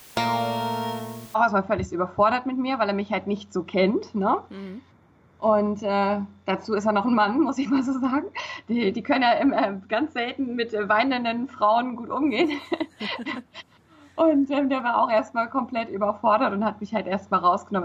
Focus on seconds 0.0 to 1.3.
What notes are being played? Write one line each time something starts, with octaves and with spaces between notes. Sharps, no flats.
A#2 A3 A#3 A#4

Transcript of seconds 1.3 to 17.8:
auch erstmal völlig überfordert mit mir, weil er mich halt nicht so kennt. Ne? Mhm. Und äh, dazu ist er noch ein Mann, muss ich mal so sagen. Die, die können ja immer ganz selten mit weinenden Frauen gut umgehen. und ähm, der war auch erstmal komplett überfordert und hat mich halt erstmal rausgenommen,